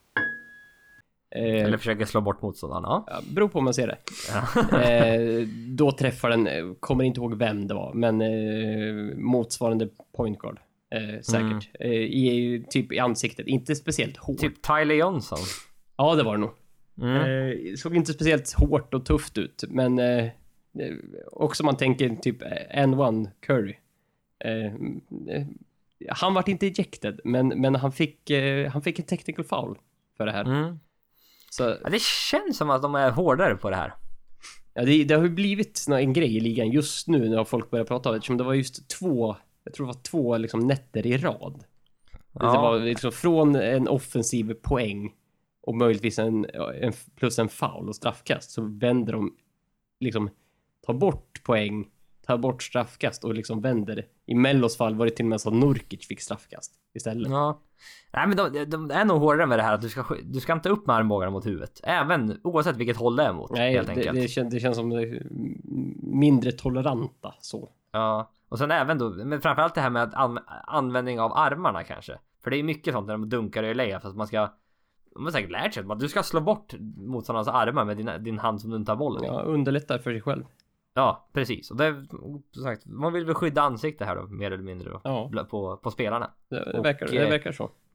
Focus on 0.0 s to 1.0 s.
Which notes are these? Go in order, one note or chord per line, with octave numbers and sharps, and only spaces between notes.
G#6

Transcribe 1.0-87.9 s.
Eh, Eller försöker slå bort motståndarna? Ja, beror på hur man ser det. Ja. Eh, då träffar den, kommer inte ihåg vem det var, men eh, motsvarande point guard. Eh, säkert. Eh, i, typ i ansiktet, inte speciellt hårt. typ Tyler Johnson. Ja, det var det nog. Mm. Eh, såg inte speciellt hårt och tufft ut, men också man tänker typ N1 Curry. Eh, eh, han vart inte ejected, men, men han, fick, eh, han fick en technical foul för det här. Mm. Så Ja, det känns som att de är hårdare på det här. Ja, det, det har ju blivit en grej i ligan just nu när folk börjar prata om det, eftersom det var just två, jag tror det var två liksom nätter i rad. Det Ja. var liksom från en offensiv poäng och möjligtvis en, en plus en foul och straffkast så vänder de liksom, tar bort poäng, tar bort straffkast och liksom vänder. I Mellos fall var det till och med så att Nurkic fick straffkast istället. Ja. Nej men de, de är nog hårdare med det här att du ska, sk- du ska inte upp med armbågarna mot huvudet. Även oavsett vilket håll det är mot. Nej, helt det, enkelt. det, känns, det känns som eh, mindre toleranta så. Ja. Och sen även då, men framförallt det här med an, användning av armarna kanske. För det är mycket sånt när de dunkar i layup att man ska de har säkert lärt sig att du ska slå bort motståndarnas armar med din, din hand som du inte har bollen. Ja, underlättar för sig själv. Ja, precis. Och det är som sagt, man vill väl skydda ansiktet här då, mer eller mindre då. Ja. På, på spelarna. Det, det, Och, verkar, det eh, verkar så.